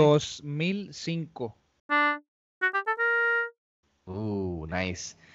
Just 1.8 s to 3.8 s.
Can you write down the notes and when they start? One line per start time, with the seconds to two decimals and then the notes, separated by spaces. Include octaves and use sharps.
1.91 D4
2.62 F#4
2.74 G4
2.87 A4
2.99 A#4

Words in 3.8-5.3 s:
Uh, nice.